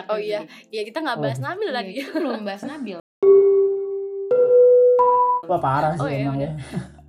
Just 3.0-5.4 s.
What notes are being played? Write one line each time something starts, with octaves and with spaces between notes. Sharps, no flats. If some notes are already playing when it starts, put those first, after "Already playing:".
G4
B4
B5